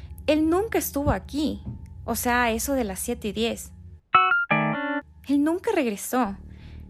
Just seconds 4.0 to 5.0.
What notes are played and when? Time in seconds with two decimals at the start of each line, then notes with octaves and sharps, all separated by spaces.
4.15 F#4 E6
4.31 F6
4.51 D#3 A3 D5 G#5
4.73 C#4 D4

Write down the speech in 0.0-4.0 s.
Él nunca estuvo aquí. O sea, eso de las 7 y 10.